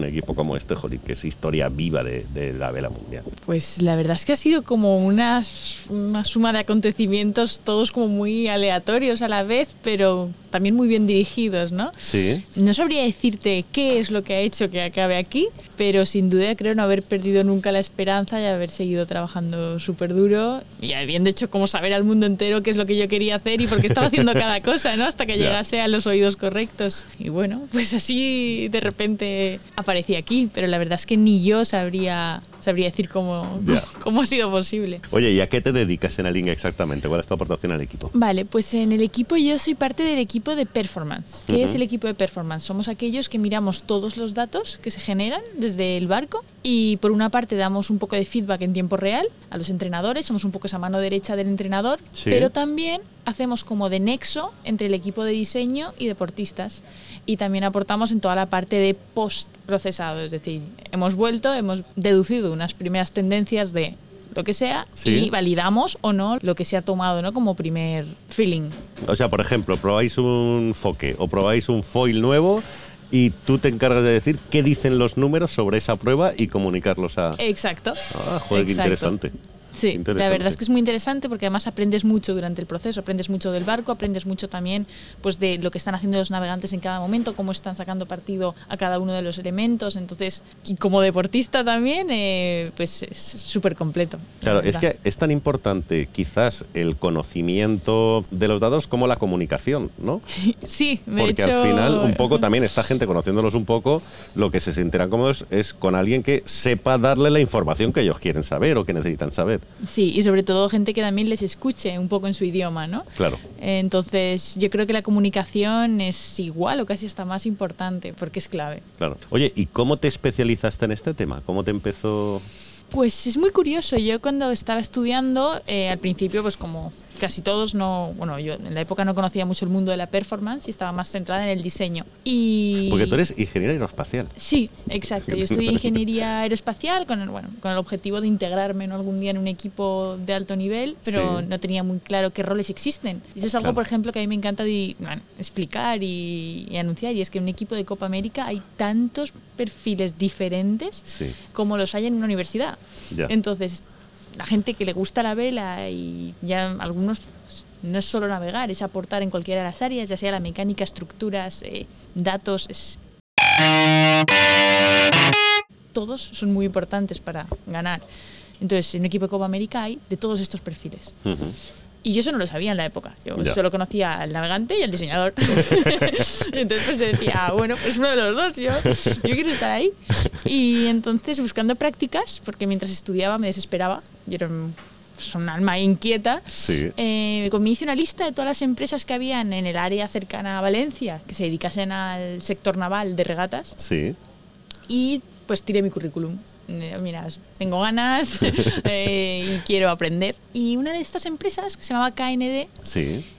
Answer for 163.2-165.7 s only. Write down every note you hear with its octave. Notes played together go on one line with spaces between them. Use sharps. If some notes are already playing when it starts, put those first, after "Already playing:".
G5 G#5
D#3
D4 B4
C#3 E3
G#4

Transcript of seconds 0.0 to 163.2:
equipo como este, Jolín, que es historia viva de, de la vela mundial. Pues la verdad es que ha sido como una, una suma de acontecimientos, todos como muy aleatorios a la vez, pero también muy bien dirigidos, ¿no? Sí. No sabría decirte qué es lo que ha hecho que acabe aquí, pero sin duda creo no haber perdido nunca la esperanza y haber seguido trabajando súper duro y habiendo hecho como saber al mundo entero qué es lo que yo quería hacer y por qué estaba haciendo cada cosa, ¿no? Hasta que llegase a los oídos correctos. Y bueno, pues así de repente aparecí aquí, pero la verdad es que ni yo sabría, sabría decir cómo, Ya. cómo ha sido posible. Oye, ¿y a qué te dedicas en Alinga exactamente? ¿Cuál es tu aportación al equipo? Vale, pues en el equipo yo soy parte del equipo de performance. ¿Qué Ujú. es el equipo de performance? Somos aquellos que miramos todos los datos que se generan desde el barco y por una parte damos un poco de feedback en tiempo real a los entrenadores, somos un poco esa mano derecha del entrenador, Sí. pero también hacemos como de nexo entre el equipo de diseño y deportistas. Y también aportamos en toda la parte de post procesado, es decir, hemos vuelto, hemos deducido unas primeras tendencias de lo que sea Sí. y validamos o no lo que se ha tomado ¿no? como primer feeling. O sea, por ejemplo, probáis un foque o probáis un foil nuevo y tú te encargas de decir qué dicen los números sobre esa prueba y comunicarlos a... Exacto. Ah, joder, qué Exacto. interesante. Sí, la verdad es que es muy interesante porque además aprendes mucho durante el proceso, aprendes mucho del barco, aprendes mucho también pues de lo que están haciendo los navegantes en cada momento, cómo están sacando partido a cada uno de los elementos, entonces y como deportista también eh, pues es súper completo. la Claro, es que es tan importante quizás el conocimiento de los datos como la comunicación, ¿no? sí, de Porque hecho, al final, un poco también esta gente conociéndolos un poco, lo que se sentirán cómodos es con alguien que sepa darle la información que ellos quieren saber o que necesitan saber. Sí, y sobre todo gente que también les escuche un poco en su idioma, ¿no? Claro. Entonces, yo creo que la comunicación es igual o casi hasta más importante porque es clave. Claro. Oye, ¿y cómo te especializaste en este tema? ¿Cómo te empezó? Pues es muy curioso. Yo cuando estaba estudiando, eh, al principio, pues como casi todos, no, bueno, yo en la época no conocía mucho el mundo de la performance y estaba más centrada en el diseño. Y Porque tú eres ingeniero aeroespacial. Sí, exacto. Yo estudié ingeniería aeroespacial con el, bueno, con el objetivo de integrarme ¿no? algún día en un equipo de alto nivel, pero Sí. no tenía muy claro qué roles existen. Y eso es algo, Claro. por ejemplo, que a mí me encanta di- bueno, explicar y, y anunciar, y es que en un equipo de Copa América hay tantos perfiles diferentes Sí. como los hay en una universidad. Ya. Entonces, la gente que le gusta la vela y ya algunos no es solo navegar, es aportar en cualquiera de las áreas, ya sea la mecánica, estructuras, eh, datos, es-